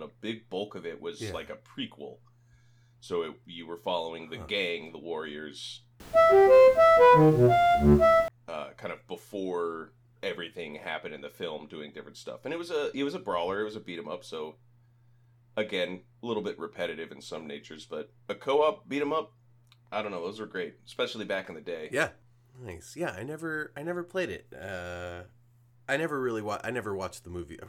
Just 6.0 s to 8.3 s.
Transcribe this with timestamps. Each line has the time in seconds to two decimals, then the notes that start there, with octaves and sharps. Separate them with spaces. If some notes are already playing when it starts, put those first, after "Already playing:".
6.16 E5
6.32 G4
6.49 C5
6.78 E5
7.00 B4
7.14 D#3
7.33 B2
7.50 F5
7.76 D2
8.01 E5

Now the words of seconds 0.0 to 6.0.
a big bulk of it was Yeah. like a prequel. So it, you were following the Huh. gang, the Warriors,